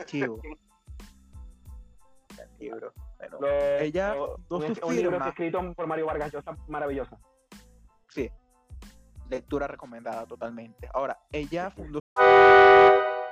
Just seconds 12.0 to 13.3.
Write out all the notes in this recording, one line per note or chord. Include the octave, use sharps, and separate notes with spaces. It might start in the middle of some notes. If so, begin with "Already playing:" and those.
G4 B4 D#5 F#5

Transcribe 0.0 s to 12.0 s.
chivo. el libro. ella un, libro escrito por Mario Vargas Llosa, maravillosa. Sí, lectura recomendada totalmente. Ahora, ella fundó